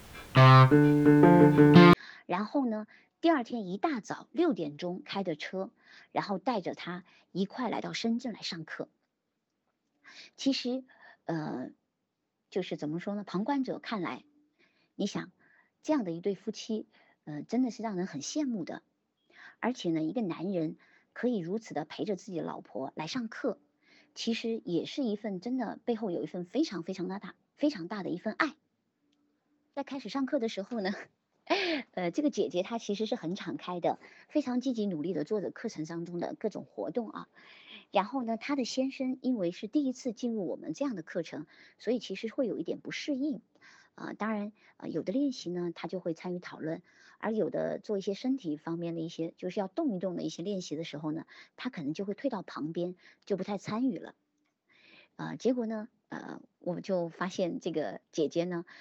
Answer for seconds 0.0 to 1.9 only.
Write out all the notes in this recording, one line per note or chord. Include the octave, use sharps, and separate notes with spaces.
C3
D3
D3
F3
D3
D3
F3